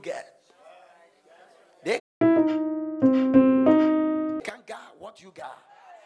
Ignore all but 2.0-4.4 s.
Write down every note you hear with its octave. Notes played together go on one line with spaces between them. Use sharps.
E4
D#4
C4
C4
D#4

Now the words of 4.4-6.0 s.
can get what you got.